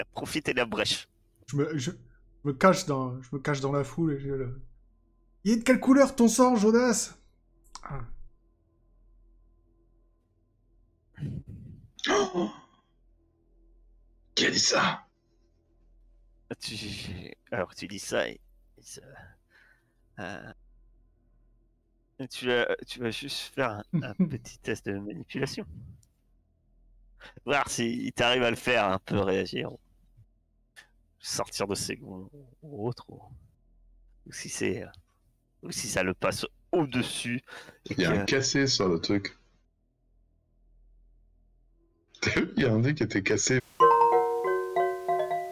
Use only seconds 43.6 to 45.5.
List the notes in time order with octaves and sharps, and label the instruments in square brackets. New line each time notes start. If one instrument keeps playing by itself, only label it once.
[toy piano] F4 A#4 C#5 C6
A#5
A#5
F4 A#4 C#5 F#5
F#4 C#5
F#4 C#5 F5
F#4 C#5 F5
D#5
F5